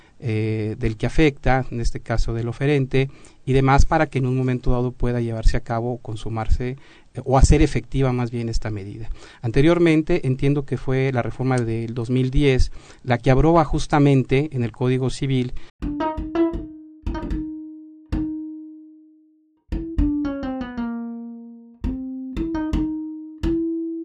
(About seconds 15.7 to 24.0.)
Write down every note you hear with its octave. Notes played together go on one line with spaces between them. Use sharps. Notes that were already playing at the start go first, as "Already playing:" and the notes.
D4
D#4
D#4
E4
D#4
E4
D#4
D4
D#4
D#4
E4
D4
C#4
C4
B3
A#3
C4
E4
D#4
D#4
E4